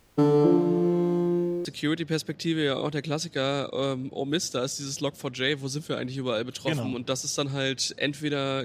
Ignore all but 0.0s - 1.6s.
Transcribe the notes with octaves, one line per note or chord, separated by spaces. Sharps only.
D3
F3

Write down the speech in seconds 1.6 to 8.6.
Security-Perspektive ja auch der Klassiker, ähm, oh Mist, da ist dieses Log4j, wo sind wir eigentlich überall betroffen? Genau. Und das ist dann halt entweder